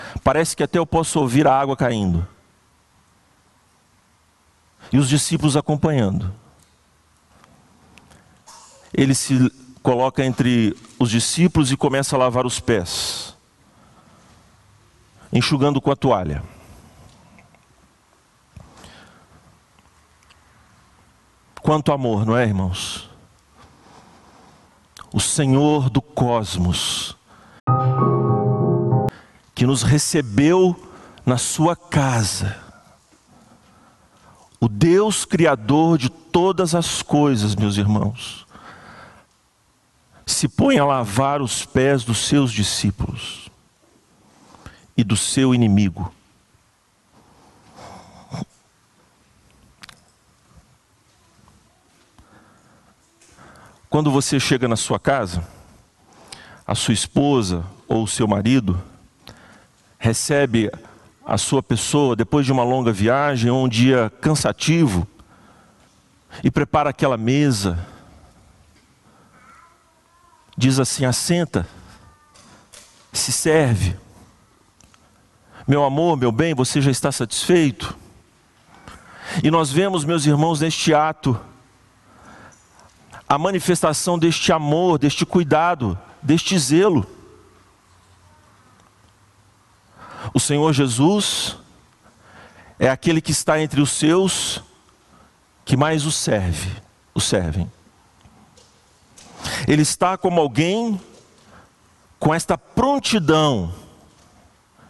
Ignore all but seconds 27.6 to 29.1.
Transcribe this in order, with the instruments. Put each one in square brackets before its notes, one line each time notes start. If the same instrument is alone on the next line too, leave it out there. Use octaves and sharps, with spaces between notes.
[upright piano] C3 D#6
F3 G#3 C#6
C3
F3 G#3
C3